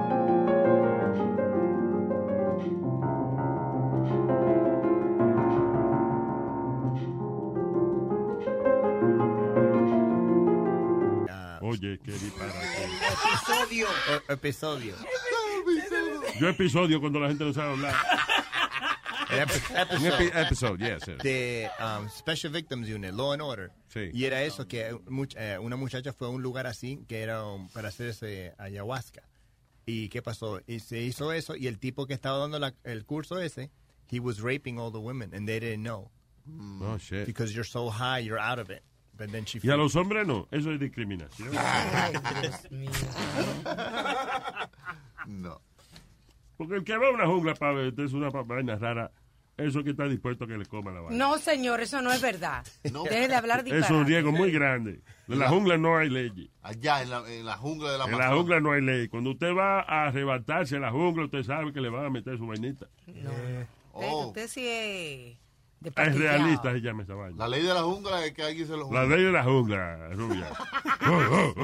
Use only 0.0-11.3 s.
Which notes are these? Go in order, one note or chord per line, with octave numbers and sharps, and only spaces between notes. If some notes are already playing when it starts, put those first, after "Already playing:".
Already playing: A#2 F3 G#3 G#5
C4 G5
F3 G5
G#3 C#5
A#2 C5
G#3 A#4
G2 A#4
A#3 G#4
G2 C5
G4
F3 F4
A#3 F4
G2 G#4
G2 C5
G2 C#5
G4
F3 F4
F3
C3 E4
C#2
E4
C3
C#2
C#2
C3
C2
G#3 F4
C4 E4
F4
G#3 E4
C4 E4
G#3 F4
G#3 F4
A#2 E4
C#2 F4
C#2 F4
C#2 E4
E4
C#2 F4
C#2
C#2
C#2
C3
C3
F3
G#3
C2
F3 G4
C2 F4
C2 G4
G#3 G#4
G#3 A#4
G#3 C5
C#5
C4 C5
G#3 G#4
A#2 F4
A#2 G#4
G#3
A#2 C5
A#3 F4
A#3 E4
F3 F4
F3 F4
F3 G#4
F3 G4
F3 F4
G#2 G4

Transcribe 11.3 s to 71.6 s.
ah, Oye, qué disparate. Episodio. e- episodio. Yo episodio cuando la gente no sabe hablar. Epi- Un epi- episode episode, yes, yes. de um, Special Victims Unit, Law and Order. Sí. Y era eso, que much- eh, una muchacha fue a un lugar así, que era um, para hacerse ayahuasca. ¿Y qué pasó? Y se hizo eso, y el tipo que estaba dando la- el curso ese, he was raping all the women, and they didn't know. Oh, shit. Because you're so high, you're out of it. But then she Y a los hombres no, eso es discriminación. Ay, Dios mío. No. Porque el que va a una jungla para meterse una vaina rara, eso es que está dispuesto a que le coma la vaina. No, señor, eso no es verdad. No. Deje de hablar es un disparate. riesgo muy grande. En la jungla no hay ley. Allá en la, en la jungla de la En la jungla no hay ley. Cuando usted va a arrebatarse en la jungla, usted sabe que le van a meter su vainita. No. Oh. usted sí es de Es realista se llama esa vaina. La ley de la jungla es que alguien se lo La ley de la jungla, rubia.